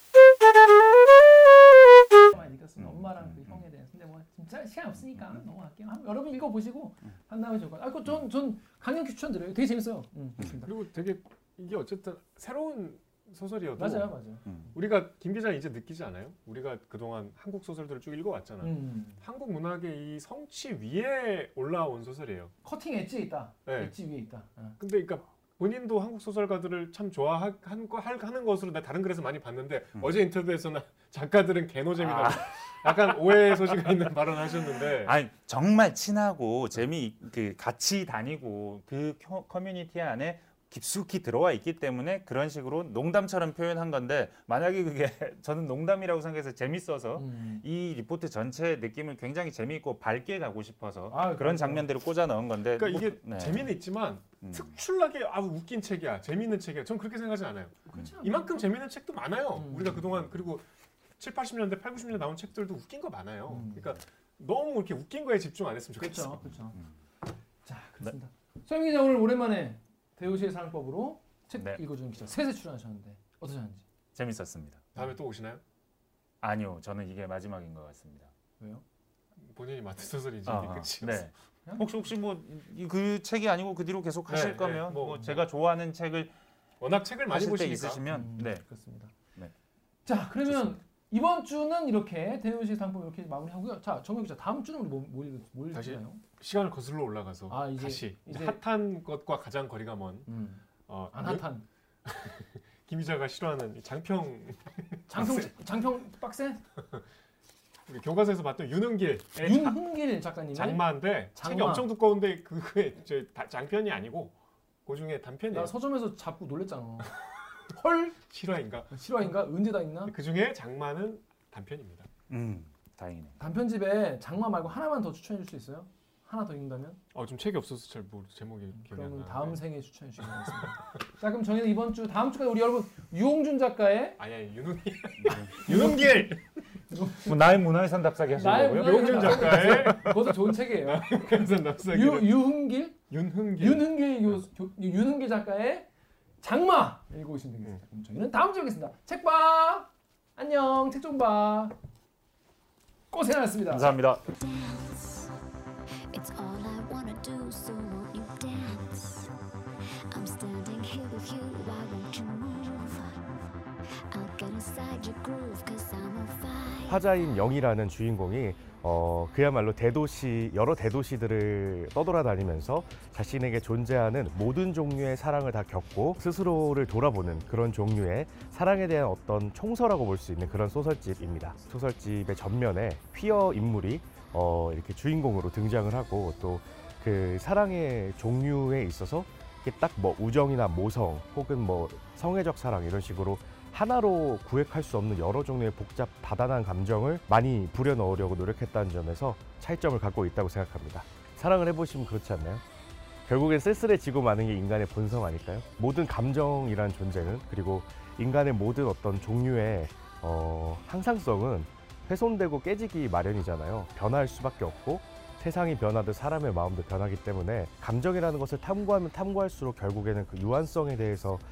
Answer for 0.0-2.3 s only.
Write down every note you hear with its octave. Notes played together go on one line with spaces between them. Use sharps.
C5
A4
A4
G#4
A4
B4
C#5
D5
C#5
C5
B4
G#4